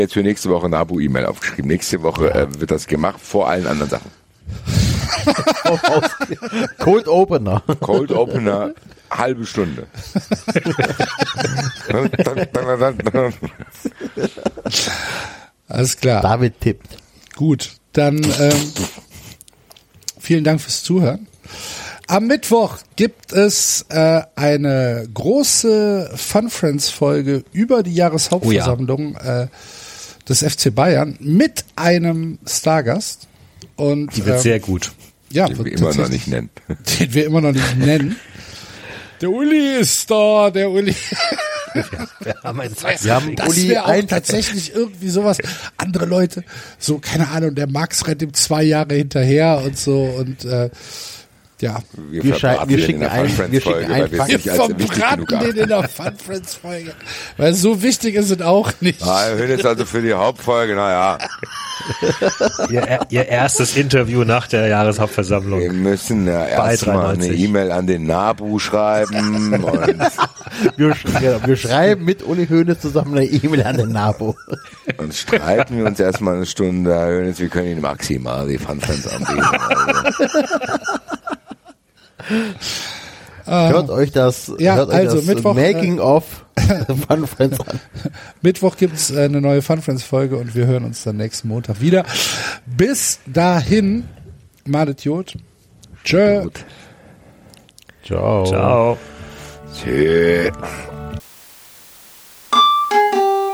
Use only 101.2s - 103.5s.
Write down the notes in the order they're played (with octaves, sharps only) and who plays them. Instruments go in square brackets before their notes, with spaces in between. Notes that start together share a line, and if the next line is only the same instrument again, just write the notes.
[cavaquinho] D6
G#4
G4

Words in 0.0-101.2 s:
jetzt für nächste Woche eine Abo-E-Mail aufgeschrieben. Nächste Woche äh, wird das gemacht vor allen anderen Sachen. Cold Opener. Cold Opener, halbe Stunde. Alles klar. David tippt. Gut, dann ähm, vielen Dank fürs Zuhören. Am Mittwoch gibt es äh, eine große Fun Friends Folge über die Jahreshauptversammlung äh, des FC Bayern mit einem Stargast und Die wird ähm, sehr gut. ja, Den wir immer noch nicht nennen. den wir immer noch nicht nennen. Der Uli ist da, der Uli. Wir haben ein Wir haben Das Uli wäre auch ein, tatsächlich irgendwie sowas. Andere Leute, so keine Ahnung, der Max rennt ihm zwei Jahre hinterher und so und äh, ja, Wir wir den in schicken der ein- Fun wir schicken Folge, ein weil wir wir verbraten den in der Fun Friends Folge, weil so wichtig ist es auch nicht. Ah, wir hören jetzt also für die Hauptfolge, naja, Ihr, ihr erstes Interview nach der Jahreshauptversammlung. wir müssen ja erstmal eine 93. E-Mail an den Nabu schreiben und, wir, sch- wir schreiben mit Uli Hoeneß zusammen eine E-Mail an den NABO. und streiten wir uns erstmal eine Stunde. Herr Hönes, wir können Ihnen maximal die Fun Friends anbieten. Also, Hört euch das, Ja, hört euch also das Mittwoch, Making of Fun Friends an. Mittwoch gibt's äh, eine neue Fun Friends Folge und wir hören uns dann nächsten Montag wieder. Bis dahin, Madet Jod. Tschö. Ciao. Ciao. Tschö.